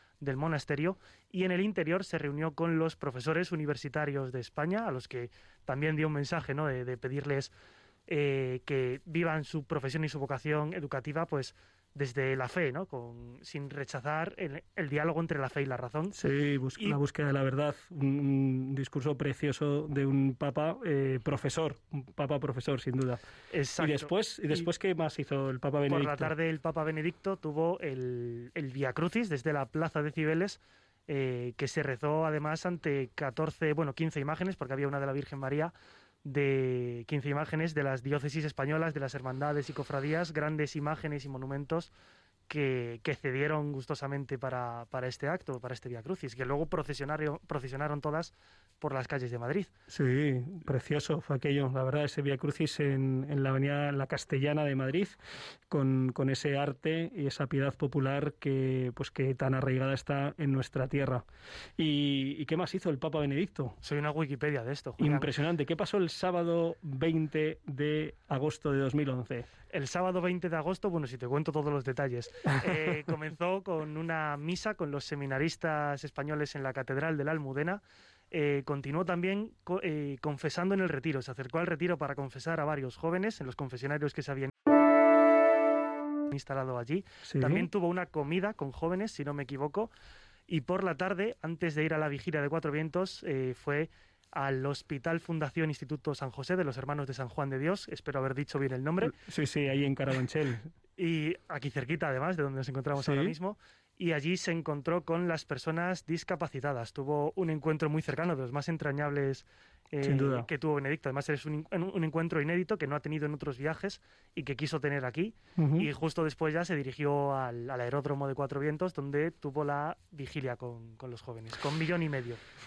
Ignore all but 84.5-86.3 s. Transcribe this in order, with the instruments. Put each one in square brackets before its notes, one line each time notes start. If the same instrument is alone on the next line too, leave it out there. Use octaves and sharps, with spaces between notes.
[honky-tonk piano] D4 [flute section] E4 A4